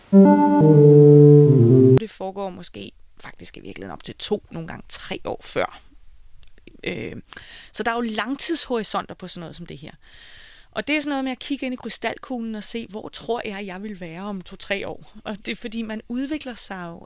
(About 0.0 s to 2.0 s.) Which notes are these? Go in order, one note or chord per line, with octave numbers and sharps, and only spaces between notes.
G3
D4
D4
D4
D#3
D3
C3
A#2
C3